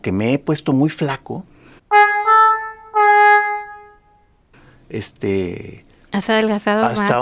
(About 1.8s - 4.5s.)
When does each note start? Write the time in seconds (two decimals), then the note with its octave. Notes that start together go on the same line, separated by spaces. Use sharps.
1.93 G#4
2.26 A4
2.96 G#4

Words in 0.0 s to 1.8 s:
que me he puesto muy flaco,